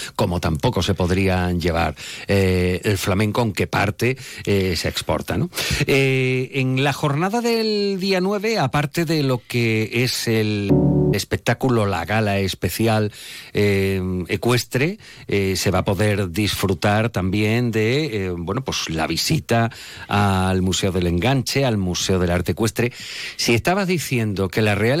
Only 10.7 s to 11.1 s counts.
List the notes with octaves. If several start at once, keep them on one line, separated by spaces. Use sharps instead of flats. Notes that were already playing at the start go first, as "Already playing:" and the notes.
Already playing: D2 C#3 F#3 B3 D4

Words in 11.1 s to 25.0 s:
espectáculo, la gala especial eh, ecuestre, eh, se va a poder disfrutar también de, eh, bueno, pues la visita al Museo del Enganche, al Museo del Arte Ecuestre. Si estabas diciendo que la Real